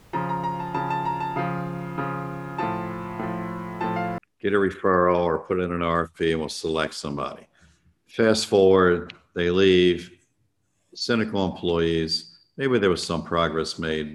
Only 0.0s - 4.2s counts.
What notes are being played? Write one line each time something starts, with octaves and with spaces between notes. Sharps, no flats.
C#3 F3 A#5
A#5
A#5
A5
C#3 F3 A5
A5
A#5
A5
C#3 F3 F5
C#3 F3
A2 F3 A5
A2 F3
A2 F3 A5
F5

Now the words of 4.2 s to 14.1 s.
get a referral or put in an RFP and we'll select somebody. Fast forward, they leave, cynical employees. Maybe there was some progress made,